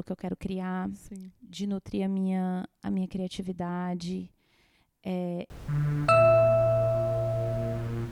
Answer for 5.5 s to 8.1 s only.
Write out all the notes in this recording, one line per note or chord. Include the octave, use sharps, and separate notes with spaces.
D3
A#2 E5 E6